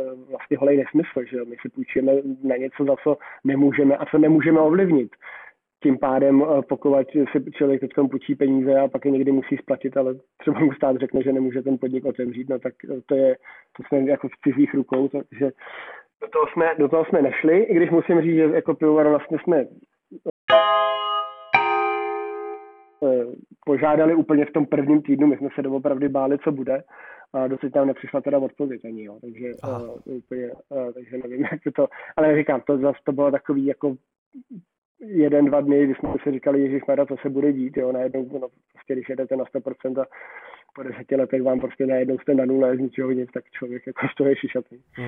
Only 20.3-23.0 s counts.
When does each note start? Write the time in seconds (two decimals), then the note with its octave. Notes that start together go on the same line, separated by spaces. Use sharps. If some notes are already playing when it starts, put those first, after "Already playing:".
20.50 G#4 C5 E5 G#5 C6
21.54 F4 G#4 G5 A#5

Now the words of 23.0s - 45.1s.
požádali úplně v tom prvním týdnu, my jsme se doopravdy báli, co bude, a dosud tam nepřišla teda odpověď ani, jo, takže uh, úplně, uh, takže nevím, jak to, ale říkám, to zase to bylo takový jako jeden, dva dny, kdy jsme si říkali, Ježíš Mara, to se bude dít, jo, najednou, no, prostě když jedete na 100% a po deseti letech vám prostě najednou jste na nule z ničeho nic, tak člověk jako z toho je šišatý. Hmm.